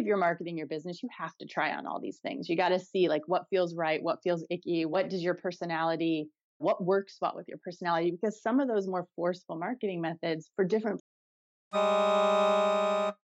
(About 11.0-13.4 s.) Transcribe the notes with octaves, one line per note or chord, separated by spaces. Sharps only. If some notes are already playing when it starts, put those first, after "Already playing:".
G3 G#3 D#6